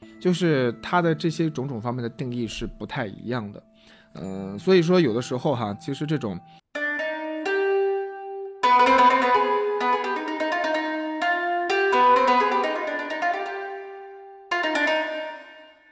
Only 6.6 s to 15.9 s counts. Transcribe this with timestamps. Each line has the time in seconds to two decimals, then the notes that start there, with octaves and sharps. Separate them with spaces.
6.75 D4
6.99 D#4
7.46 G4
8.63 B3 B4
8.79 B4
8.86 C4 C5
8.98 B3 B4
9.10 C4 C5
9.22 B3 B4
9.34 G#4
9.81 B3 B4
9.93 G#4
10.04 G4
10.16 D#4
10.28 D#4
10.40 D#4
10.52 F4
10.64 D#4
10.74 D#4
11.22 F4
11.70 G4
11.92 B3 B4
12.16 C4 C5
12.27 B3 B4
12.40 G#4
12.51 G4
12.63 D#4
12.75 F4
12.87 D4
12.99 D4
13.10 D#4
13.22 F4
13.33 G4
13.46 G4
14.51 F4
14.63 D#4
14.75 D4
14.87 D#4